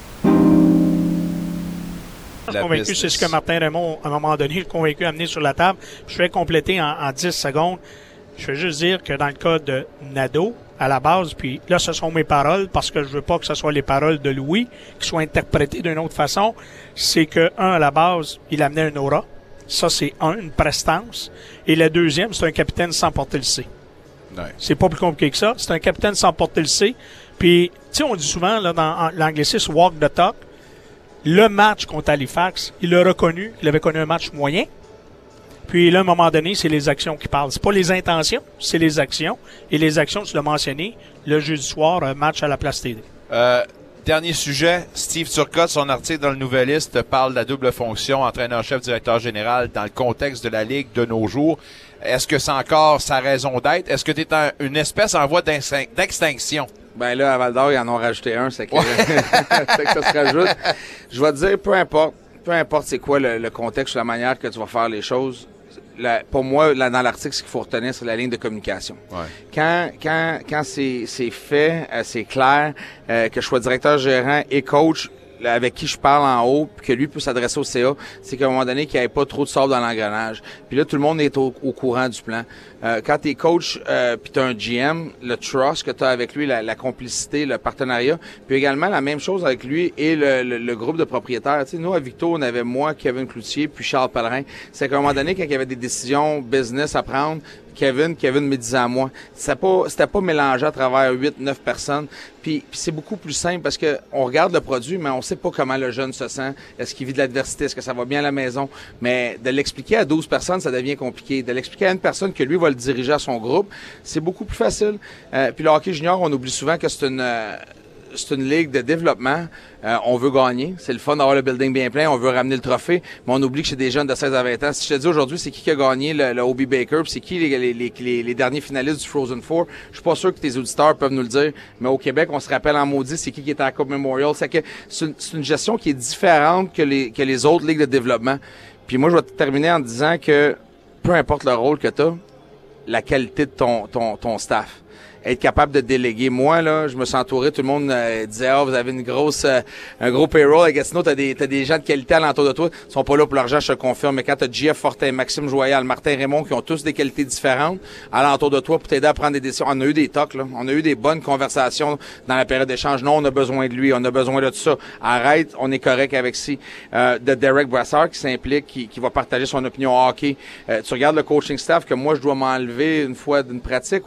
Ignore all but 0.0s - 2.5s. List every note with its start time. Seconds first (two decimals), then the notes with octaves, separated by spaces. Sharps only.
0.24 F3 G#3 C4 D4 D#4 G4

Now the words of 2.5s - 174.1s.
Je la suis convaincu, c'est ce que Martin Raymond, à un moment donné, je suis convaincu à amener sur la table. Je vais compléter en, en 10 secondes. Je vais juste dire que dans le cas de Nadeau, à la base, puis là, ce sont mes paroles, parce que je veux pas que ce soit les paroles de Louis qui soient interprétées d'une autre façon. C'est que, un, à la base, il amenait un aura. Ça, c'est un, une prestance. Et le deuxième, c'est un capitaine sans porter le C. C'est pas plus compliqué que ça. C'est un capitaine sans porter le C. Puis, tu sais, on dit souvent, là, dans l'anglicisme, walk the talk. Le match contre Halifax, il a reconnu qu'il avait connu un match moyen. Puis là, à un moment donné, c'est les actions qui parlent. C'est pas les intentions, c'est les actions. Et les actions, tu l'as mentionné, le jeudi soir, match à la place TD. Euh, Dernier sujet, Steve Turcotte, son article dans le Nouvelliste parle de la double fonction entraîneur-chef, directeur général dans le contexte de la Ligue de nos jours. Est-ce que c'est encore sa raison d'être? Est-ce que tu es une espèce en voie d'extin- d'extinction? Ben là, à Val d'Or, ils en ont rajouté un, c'est que, que ça se rajoute. Je vais te dire, peu importe, peu importe c'est quoi le, le contexte ou la manière que tu vas faire les choses, la- pour moi, là, dans l'article, ce qu'il faut retenir, c'est la ligne de communication. Quand, quand, quand c'est, c'est fait, euh, c'est clair, euh, que je sois directeur gérant et coach, là, avec qui je parle en haut, puis que lui peut s'adresser au CA, c'est qu'à un moment donné, qu'il n'y ait pas trop de sable dans l'engrenage. Puis là, tout le monde est au, au courant du plan. Euh, quand tu es coach, euh, puis tu un GM, le trust que tu as avec lui, la, la complicité, le partenariat, puis également la même chose avec lui et le, le- le groupe de propriétaires. Tu sais, nous, à Victo, on avait moi, Kevin Cloutier, puis Charles Pellerin. C'est qu'à un moment donné, quand il y avait des décisions business à prendre, Kevin, Kevin me disait à moi. C'était pas, c'était pas mélangé à travers 8, 9 personnes. Puis, c'est beaucoup plus simple parce que on regarde le produit, mais on sait pas comment le jeune se sent. Est-ce qu'il vit de l'adversité? Est-ce que ça va bien à la maison? Mais de l'expliquer à 12 personnes, ça devient compliqué. De l'expliquer à une personne que lui le diriger à son groupe, c'est beaucoup plus facile. Euh, puis le hockey junior, on oublie souvent que c'est une, euh, c'est une ligue de développement. Euh, on veut gagner. C'est le fun d'avoir le building bien plein. On veut ramener le trophée. Mais on oublie que c'est des jeunes de 16 à 20 ans. Si je te dis aujourd'hui, c'est qui qui a gagné le, le Obi Baker, c'est qui les, les, les, les- derniers finalistes du Frozen Four, je suis pas sûr que tes auditeurs peuvent nous le dire. Mais au Québec, on se rappelle en maudit, c'est qui qui était à la Coupe Memorial. C'est que c'est une, une gestion qui est différente que les, que les autres ligues de développement. Puis moi, je vais te terminer en disant que peu importe le rôle que tu as, la qualité de ton, ton, ton staff. Être capable de déléguer. Moi, là, je me suis entouré, tout le monde euh, disait, ah, vous avez une grosse, euh, un gros payroll à Gatineau, t'as des, t'as des gens de qualité alentour de toi. Ils sont pas là pour l'argent, je te confirme. Mais quand t'as JF Fortin, Maxime Joyal, Martin Raymond, qui ont tous des qualités différentes alentour de toi pour t'aider à prendre des décisions. On a eu des tocs, là. On a eu des bonnes conversations dans la période d'échange. Non, on a besoin de lui, on a besoin de tout ça. Arrête, on est correct avec si. Euh, de Derek Brassard qui s'implique, qui, qui va partager son opinion hockey. Euh, tu regardes le coaching staff que moi, je dois m'enlever une fois d'une pratique